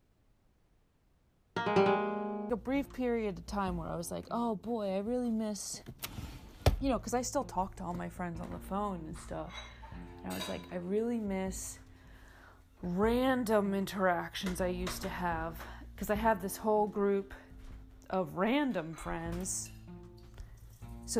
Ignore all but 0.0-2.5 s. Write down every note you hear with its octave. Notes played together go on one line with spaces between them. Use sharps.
A#3
G#3
G3
G#3